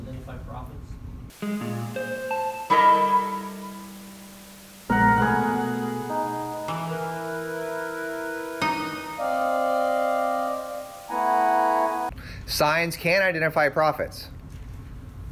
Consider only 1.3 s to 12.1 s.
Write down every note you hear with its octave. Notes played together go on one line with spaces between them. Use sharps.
G#3
A#2
C5
A5
G3 E4 A4 A#4 D#5
A#1 G#3 B3 A#4 F#5
B2 A3 G#4 B4 F#5
D#4
E3
E4 A#4 B4
D#4
C4 D5 D#5 F5
A3 B3 E4 F#5 G#5 A#5